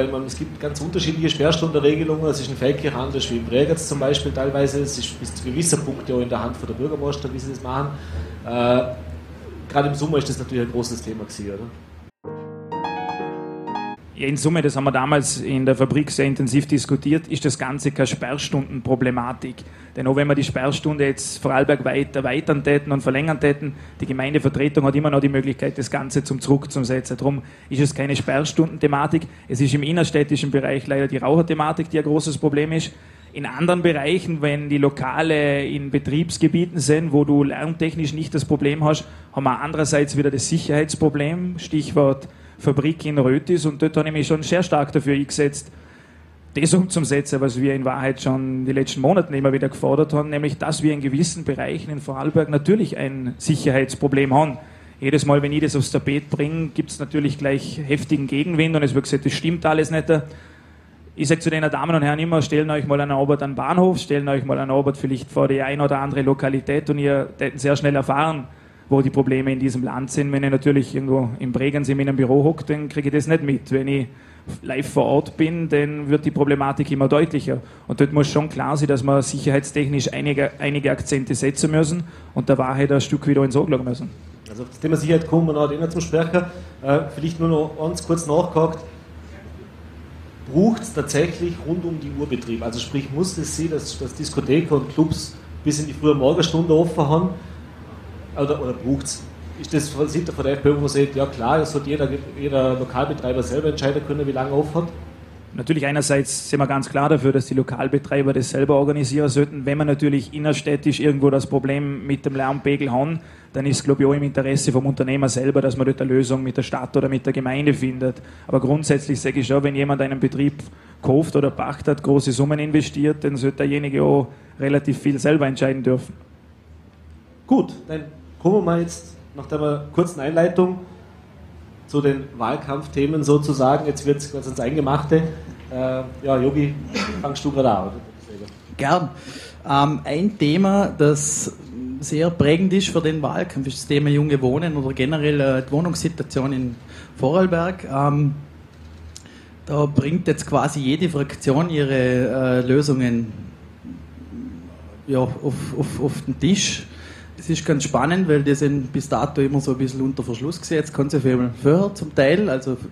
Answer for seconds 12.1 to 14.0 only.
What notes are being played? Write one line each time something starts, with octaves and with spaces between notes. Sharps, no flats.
G#2 D#3 A#3
F#2 E3 A#3 D#4 A#5
G#5
F#5
G#5
D#3 F#3 A#3 D#4
B2 G#3 D#4 A#5
G#5